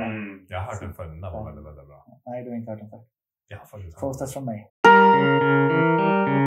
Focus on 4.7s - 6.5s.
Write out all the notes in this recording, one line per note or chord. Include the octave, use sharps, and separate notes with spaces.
G3 A#4
C#3
C#3
E3
G3
C#3